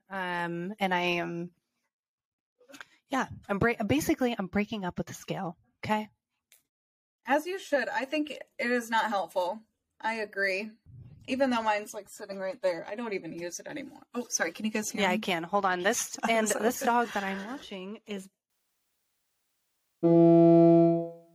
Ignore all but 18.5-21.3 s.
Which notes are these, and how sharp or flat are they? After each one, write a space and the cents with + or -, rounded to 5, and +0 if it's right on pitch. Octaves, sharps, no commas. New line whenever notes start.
E3 +30